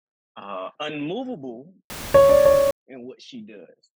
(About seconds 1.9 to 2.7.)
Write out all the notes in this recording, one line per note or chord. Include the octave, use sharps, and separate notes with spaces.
C#5
D5
C#5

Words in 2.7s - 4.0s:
in what she does.